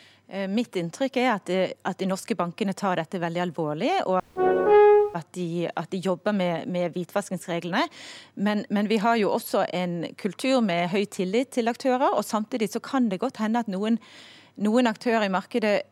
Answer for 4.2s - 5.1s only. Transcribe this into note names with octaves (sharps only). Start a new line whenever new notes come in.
F2 D#3 F#3 F#4
G#4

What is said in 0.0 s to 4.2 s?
Eh, mitt inntrykk er at de, at de, norske bankene tar dette veldig alvorlig, og